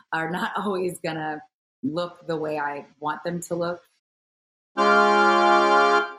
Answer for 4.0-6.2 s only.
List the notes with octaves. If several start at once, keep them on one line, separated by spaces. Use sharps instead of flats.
G#3 C#4 F4 D6 F6 G6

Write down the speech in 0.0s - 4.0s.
are not always gonna look the way I want them to look.